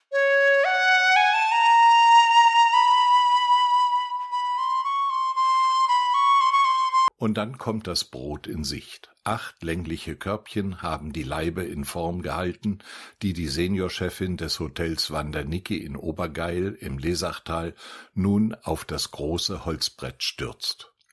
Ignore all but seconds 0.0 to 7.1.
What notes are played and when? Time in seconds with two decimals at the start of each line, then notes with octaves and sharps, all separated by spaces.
0.12 C#5
0.65 F#5
1.16 G#5
1.34 A5
1.52 A#5
2.74 B5
4.31 B5
4.58 C6
4.84 C#6
5.10 C6
5.36 C6
5.88 B5
6.14 C#6
6.41 C6
6.52 C#6
6.65 C6
6.93 C6